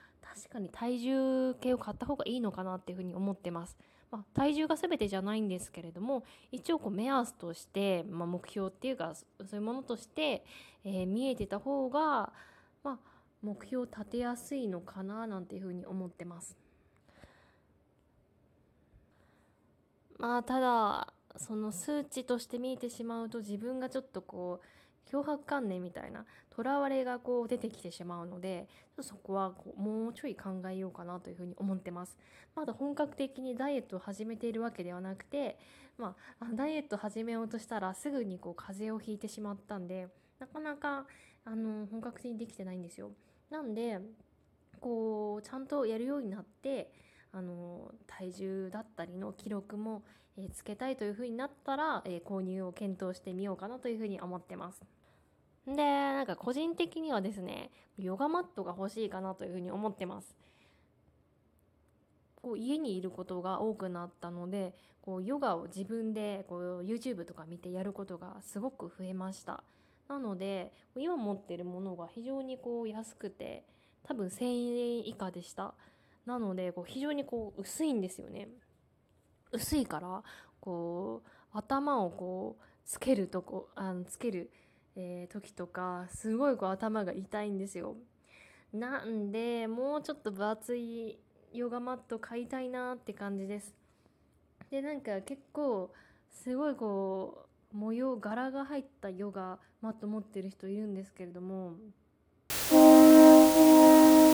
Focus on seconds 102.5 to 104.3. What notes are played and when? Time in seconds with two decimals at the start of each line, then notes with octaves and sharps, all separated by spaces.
102.71 C4 D#4
103.56 C4 D#4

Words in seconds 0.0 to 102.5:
確かに体重計を買った方がいいのかなっていうふうに思ってます。まあ、体重が全てじゃないんですけれども一応こう目安として、まあ、目標っていうかそういうものとして、えー、見えてた方が、まあ、目標を立てやすいのかななんていうふうに思ってます。まあただその数値として見えてしまうと自分がちょっとこう脅迫観念みたいなとらわれがこう出てきてしまうのでそこはこうもうちょい考えようかなというふうに思ってますまだ本格的にダイエットを始めているわけではなくて、まあ、ダイエット始めようとしたらすぐにこう風邪をひいてしまったんでなかなかあの本格的にできてないんですよなんでこうちゃんとやるようになってあの体重だったりの記録も、えー、つけたいというふうになったら、えー、購入を検討してみようかなというふうに思ってます。で、なんか個人的にはですね、ヨガマットが欲しいかなというふうに思ってます。こう家にいることが多くなったのでこうヨガを自分でこう YouTube とか見てやることがすごく増えました なので今持ってるものが非常にこう安くて 多分1000円以下でした。なのでこう非常にこう薄いんですよね。薄いからこう頭をこうつけるとこあのつける、えー、時とかすごいこう頭が痛いんですよ。なんでもうちょっと分厚いヨガマット買いたいなって感じです。でなんか結構すごいこう模様柄が入ったヨガマット持ってる人いるんですけれども